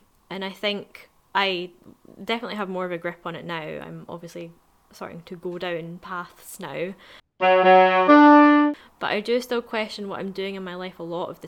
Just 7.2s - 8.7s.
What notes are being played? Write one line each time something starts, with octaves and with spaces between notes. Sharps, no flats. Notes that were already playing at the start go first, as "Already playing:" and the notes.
F#3
F#3
D4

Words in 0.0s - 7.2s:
and i think i definitely have more of a grip on it now i'm obviously starting to go down paths now